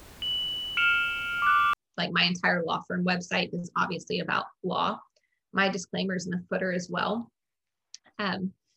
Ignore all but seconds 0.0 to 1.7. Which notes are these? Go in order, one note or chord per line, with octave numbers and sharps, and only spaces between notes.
F#7
F6 C#7 D7 E7 F7
D6 F#6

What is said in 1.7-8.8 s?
like my entire law firm website is obviously about law, my disclaimers in the footer as well. Um,